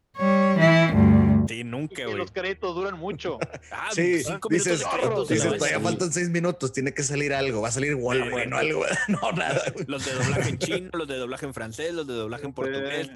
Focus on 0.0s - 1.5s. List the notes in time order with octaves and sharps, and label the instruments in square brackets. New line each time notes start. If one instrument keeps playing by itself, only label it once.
[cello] G3 C#5
E3 E4
D2 G2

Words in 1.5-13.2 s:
Sí, nunca, güey. los créditos duran mucho. Ah, Sí, cinco dices, minutos de dices, todavía faltan seis minutos, tiene que salir algo, va a salir Wolverine o algo, no, nada. güey. Los de doblaje en chino, los de doblaje en francés, los de doblaje en portugués,